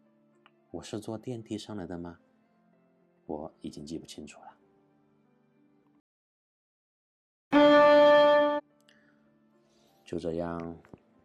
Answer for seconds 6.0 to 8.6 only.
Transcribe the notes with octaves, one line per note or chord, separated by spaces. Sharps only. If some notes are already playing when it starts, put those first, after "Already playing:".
D4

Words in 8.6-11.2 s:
就这样，